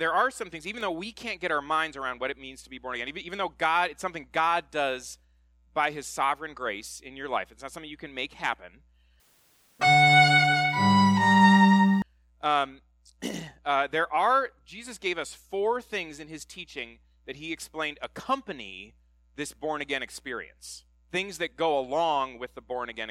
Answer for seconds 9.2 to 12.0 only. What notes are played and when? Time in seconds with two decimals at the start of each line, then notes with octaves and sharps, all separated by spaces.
9.82 D3 F#5
10.74 G#2 G3 B5
11.19 G3 A#5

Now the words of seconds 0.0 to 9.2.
there are some things. Even though we can't get our minds around what it means to be born again, even, even though God, it's something God does by His sovereign grace in your life. It's not something you can make happen.